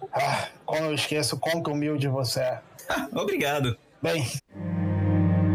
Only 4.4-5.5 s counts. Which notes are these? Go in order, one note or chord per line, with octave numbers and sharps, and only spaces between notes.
G2 D#3 F3